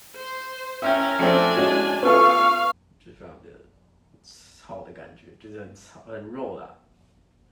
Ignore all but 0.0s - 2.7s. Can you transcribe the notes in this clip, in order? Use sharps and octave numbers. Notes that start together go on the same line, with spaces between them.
C5
C#4 A#4 E5 G5
F2 A3 C4 D4 G#5
G#3 C#4 F#4
B3 F4 A4 F5 C#6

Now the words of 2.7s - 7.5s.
就是非常的吵的感觉，就是很吵很弱啦。